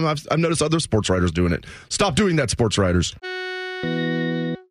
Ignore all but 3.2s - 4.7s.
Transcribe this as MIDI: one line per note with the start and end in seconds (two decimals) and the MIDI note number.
3.23 4.61 66
3.83 4.55 52
3.83 4.55 59
3.83 4.55 94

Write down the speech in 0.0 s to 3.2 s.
I've, I've noticed other sports writers doing it. Stop doing that, sports writers.